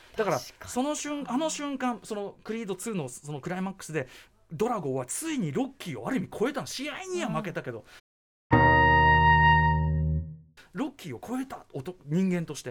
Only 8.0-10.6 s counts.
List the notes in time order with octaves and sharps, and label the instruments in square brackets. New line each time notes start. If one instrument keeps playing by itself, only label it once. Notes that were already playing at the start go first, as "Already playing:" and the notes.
[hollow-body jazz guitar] D#2 B2 D#3 [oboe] A#5